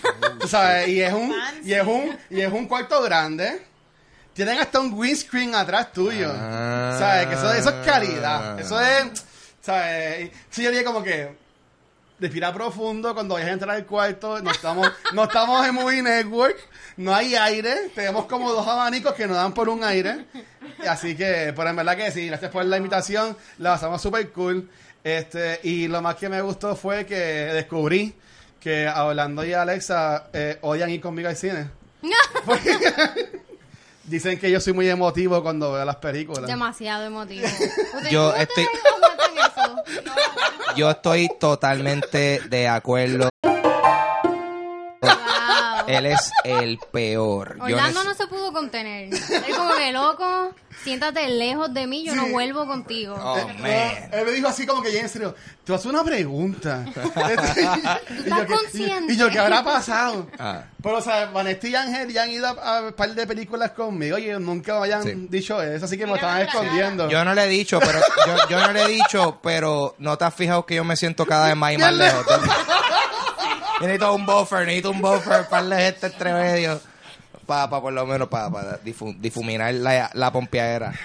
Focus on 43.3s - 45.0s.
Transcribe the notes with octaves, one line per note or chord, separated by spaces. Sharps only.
D#4 F4 G5
D#4 B4 C5 D5 G#5 A5
D#5 E5 G5 A5 C6
F4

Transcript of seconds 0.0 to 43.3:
Tú sabes, y es un, y es un, y es un cuarto grande. Tienen hasta un windscreen atrás tuyo. Ah. ¿Sabes? Que eso, eso es calidad. Eso es. ¿Sabes? Sí, yo dije como que. Respira profundo cuando vayas a entrar al cuarto. No estamos, no estamos en Movie Network. No hay aire. Tenemos como dos abanicos que nos dan por un aire. Así que, pero en verdad que sí. Gracias por la invitación. La pasamos súper cool. Este, y lo más que me gustó fue que descubrí que Orlando y Alexa eh, odian ir conmigo al cine. Dicen que yo soy muy emotivo cuando veo las películas. Demasiado emotivo. ¿Ustedes- Yo ¿cómo estoy-? Yo estoy totalmente de acuerdo.